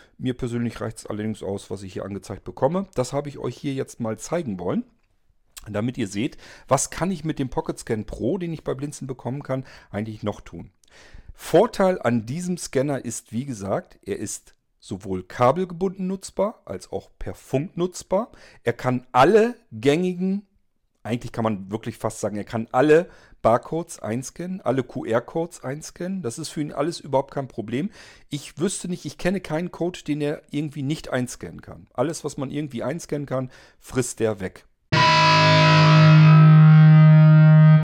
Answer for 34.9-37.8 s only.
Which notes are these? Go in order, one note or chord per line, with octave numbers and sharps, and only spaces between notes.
D#3 B5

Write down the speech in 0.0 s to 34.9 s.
Mir persönlich reicht es allerdings aus, was ich hier angezeigt bekomme. Das habe ich euch hier jetzt mal zeigen wollen. Damit ihr seht, was kann ich mit dem Pocket Scan Pro, den ich bei Blinzeln bekommen kann, eigentlich noch tun. Vorteil an diesem Scanner ist, wie gesagt, er ist sowohl kabelgebunden nutzbar als auch per Funk nutzbar. Er kann alle gängigen, eigentlich kann man wirklich fast sagen, er kann alle Barcodes einscannen, alle QR-Codes einscannen. Das ist für ihn alles überhaupt kein Problem. Ich wüsste nicht, ich kenne keinen Code, den er irgendwie nicht einscannen kann. Alles, was man irgendwie einscannen kann, frisst der weg.